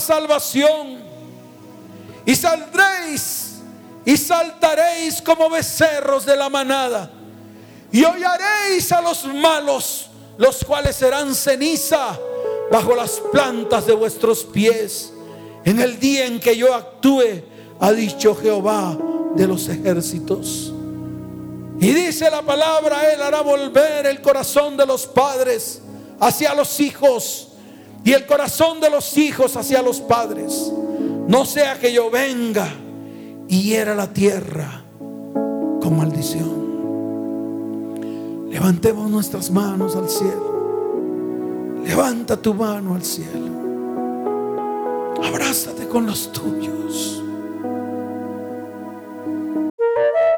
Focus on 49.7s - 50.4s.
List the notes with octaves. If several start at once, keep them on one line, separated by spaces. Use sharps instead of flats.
A#4
D5
E5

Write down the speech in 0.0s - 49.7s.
salvación y saldréis y saltaréis como becerros de la manada y hollaréis a los malos, los cuales serán ceniza bajo las plantas de vuestros pies. En el día en que yo actúe, ha dicho Jehová de los ejércitos. Y dice la palabra, Él hará volver el corazón de los padres hacia los hijos y el corazón de los hijos hacia los padres. No sea que yo venga y hiera la tierra con maldición. Levantemos nuestras manos al cielo. Levanta tu mano al cielo. Abrázate con los tuyos.